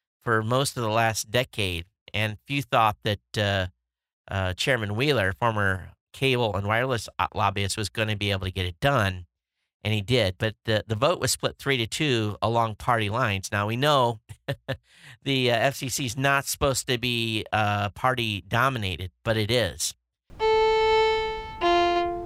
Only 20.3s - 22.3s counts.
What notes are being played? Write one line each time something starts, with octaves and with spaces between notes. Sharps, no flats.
A4
F4